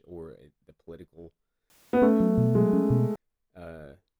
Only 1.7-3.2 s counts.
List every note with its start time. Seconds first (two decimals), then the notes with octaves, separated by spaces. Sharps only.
1.93 B3
2.02 A3 C#4
2.20 F#3
2.38 B2
2.55 F#3 G#3
2.73 C#4
2.90 B2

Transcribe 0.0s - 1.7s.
or uh, the political